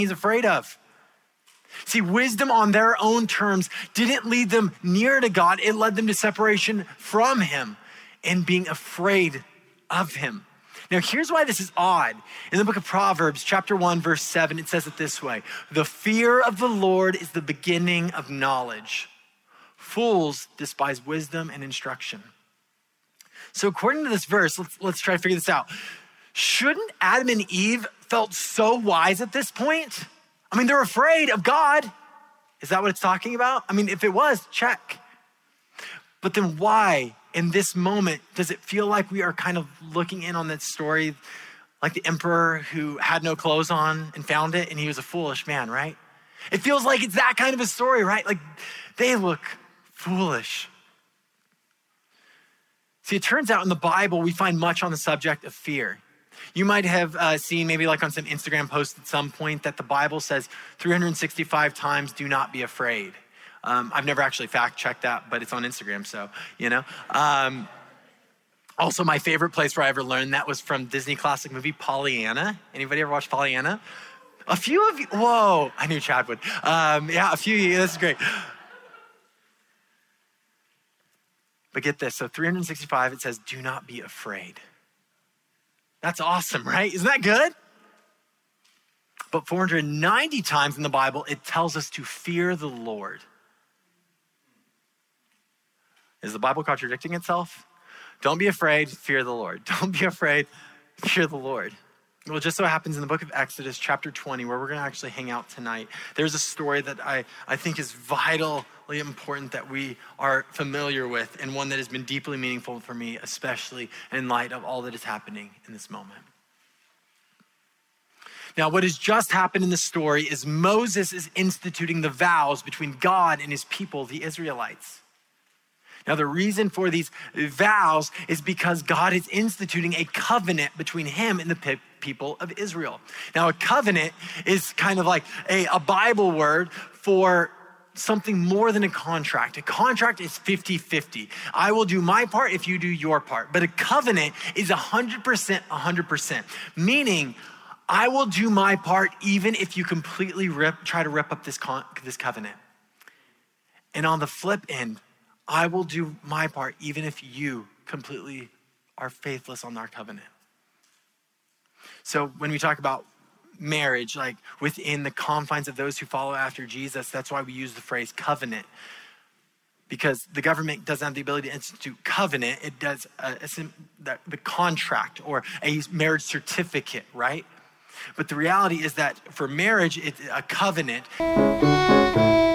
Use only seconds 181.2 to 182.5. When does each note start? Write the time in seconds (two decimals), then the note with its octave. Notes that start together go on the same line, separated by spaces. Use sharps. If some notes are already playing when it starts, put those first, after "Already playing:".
Already playing: E4
181.36 G#3 C#4
181.62 D3 F#4
181.89 G#3 C#4
182.16 A2 E4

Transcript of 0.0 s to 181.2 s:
he's afraid of. See, wisdom on their own terms didn't lead them near to God, it led them to separation from him and being afraid of him. Now, here's why this is odd. In the book of Proverbs, chapter 1, verse 7, it says it this way The fear of the Lord is the beginning of knowledge. Fools despise wisdom and instruction. So, according to this verse, let's, let's try to figure this out. Shouldn't Adam and Eve felt so wise at this point? I mean, they're afraid of God. Is that what it's talking about? I mean, if it was, check. But then why, in this moment, does it feel like we are kind of looking in on that story like the emperor who had no clothes on and found it and he was a foolish man, right? It feels like it's that kind of a story, right? Like they look foolish. See, it turns out in the Bible, we find much on the subject of fear. You might have uh, seen maybe like on some Instagram post at some point that the Bible says 365 times, do not be afraid. Um, I've never actually fact checked that, but it's on Instagram, so, you know. Um, also, my favorite place where I ever learned that was from Disney classic movie Pollyanna. Anybody ever watch Pollyanna? A few of you, whoa, I knew Chad would. Um, yeah, a few of you, this is great. But get this so 365, it says, do not be afraid. That's awesome, right? Isn't that good? But 490 times in the Bible, it tells us to fear the Lord. Is the Bible contradicting itself? Don't be afraid, fear the Lord. Don't be afraid, fear the Lord. Well, just so happens in the book of Exodus, chapter 20, where we're going to actually hang out tonight, there's a story that I, I think is vitally important that we are familiar with, and one that has been deeply meaningful for me, especially in light of all that is happening in this moment. Now, what has just happened in the story is Moses is instituting the vows between God and his people, the Israelites. Now, the reason for these vows is because God is instituting a covenant between him and the people of Israel. Now, a covenant is kind of like a, a Bible word for something more than a contract. A contract is 50 50. I will do my part if you do your part. But a covenant is 100% 100%, meaning I will do my part even if you completely rip, try to rip up this, con- this covenant. And on the flip end, I will do my part even if you completely are faithless on our covenant. So when we talk about marriage, like within the confines of those who follow after Jesus. That's why we use the phrase covenant. Because the government doesn't have the ability to institute covenant, it does a, a, the, the contract or a marriage certificate, right? But the reality is that for marriage, it's a covenant,